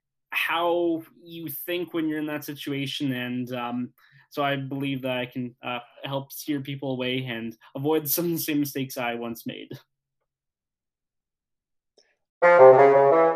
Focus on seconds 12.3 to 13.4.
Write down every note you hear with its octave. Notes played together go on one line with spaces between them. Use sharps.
F3
C3
C3
C#3
C#3
E3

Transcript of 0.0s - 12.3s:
how you think when you're in that situation. And um, so I believe that I can uh, help steer people away and avoid some of the same mistakes I once made.